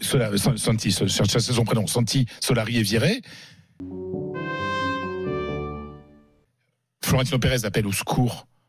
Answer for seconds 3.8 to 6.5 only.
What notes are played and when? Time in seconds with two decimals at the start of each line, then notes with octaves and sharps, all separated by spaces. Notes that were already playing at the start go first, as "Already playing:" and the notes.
Already playing: F#2
3.91 F#3
4.13 D3
4.36 E3 C5
4.58 G2
4.80 F#2
5.03 F#3
5.26 D2 D5
5.48 D2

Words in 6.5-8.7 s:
Florentino Pérez appelle au secours